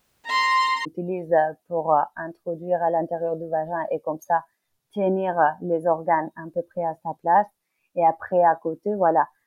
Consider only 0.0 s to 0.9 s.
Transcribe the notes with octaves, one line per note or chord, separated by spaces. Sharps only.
A#5 C6